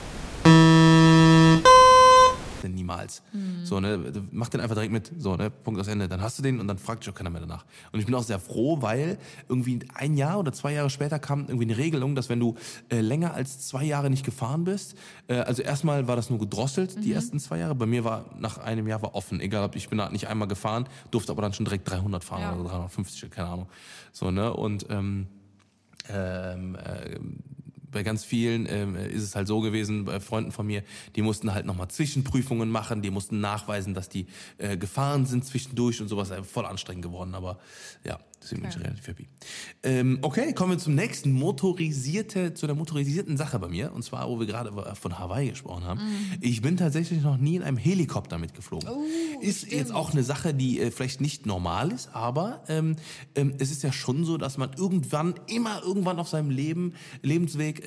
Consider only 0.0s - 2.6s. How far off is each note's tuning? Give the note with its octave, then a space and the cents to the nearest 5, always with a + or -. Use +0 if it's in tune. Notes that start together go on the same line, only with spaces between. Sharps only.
E3 -30
C5 -35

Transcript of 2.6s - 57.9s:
du den niemals. Mhm. So, ne, mach den einfach direkt mit, so, ne, Punkt aus Ende, dann hast du den und dann fragt dich auch keiner mehr danach. Und ich bin auch sehr froh, weil irgendwie ein Jahr oder zwei Jahre später kam irgendwie eine Regelung, dass wenn du äh, länger als zwei Jahre nicht gefahren bist, äh, also erstmal war das nur gedrosselt, Mhm. die ersten zwei Jahre, bei mir war nach einem Jahr war offen, egal ob ich bin da nicht einmal gefahren, durfte aber dann schon direkt 300 fahren Ja. oder 350, keine Ahnung. So, ne? Und ähm, ähm, äh, bei ganz vielen ähm, ist es halt so gewesen, bei Freunden von mir, die mussten halt nochmal Zwischenprüfungen machen, die mussten nachweisen, dass die äh, gefahren sind zwischendurch und sowas, äh, voll anstrengend geworden, aber ja, deswegen bin ich Okay. relativ happy. Ähm, okay, kommen wir zum nächsten, motorisierte, zu der motorisierten Sache bei mir, und zwar, wo wir gerade von Hawaii gesprochen haben. Ich bin tatsächlich noch nie in einem Helikopter mitgeflogen. Oh, ist stimmt. jetzt auch eine Sache, die äh, vielleicht nicht normal ist, aber ähm, ähm, es ist ja schon so, dass man irgendwann, immer irgendwann auf seinem Leben, Lebensweg